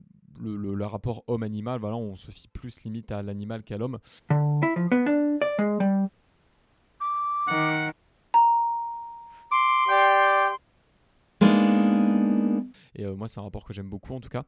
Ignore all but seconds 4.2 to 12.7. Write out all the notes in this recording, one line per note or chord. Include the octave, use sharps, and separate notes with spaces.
D3
E4
F3
B3
D4
D5
G#3
G3
D6
D#3 F#5
A#5
C6 D6
G4 D5 G5
G#3 A#3 B3 D4 D#4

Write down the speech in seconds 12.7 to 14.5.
et euh, moi, c'est un rapport que j'aime beaucoup en tout cas.